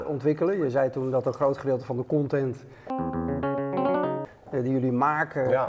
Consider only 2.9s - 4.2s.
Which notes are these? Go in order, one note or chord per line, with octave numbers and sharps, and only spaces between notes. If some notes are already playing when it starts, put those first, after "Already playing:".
Already playing: C4
E2
E2
C#3
C#3 C#4
C#3
F#3 C4
F#3 C#4
D4
C#3 D#4